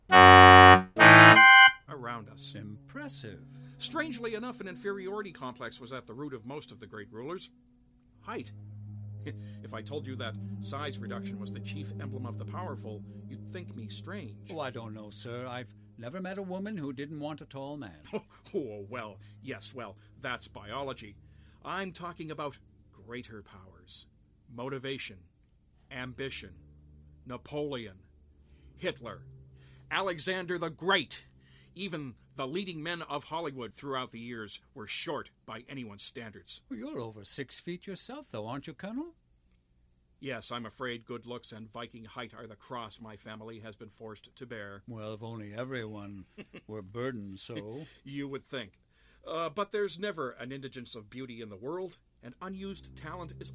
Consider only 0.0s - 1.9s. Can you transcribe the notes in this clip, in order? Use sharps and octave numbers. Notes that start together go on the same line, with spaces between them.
F#2 F#4
A2 E3 D#4
G5 C6 F#6